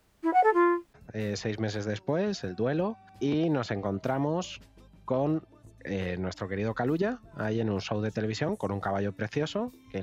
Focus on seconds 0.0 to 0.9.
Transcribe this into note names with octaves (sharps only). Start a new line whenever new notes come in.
E4
F#5
A4
F4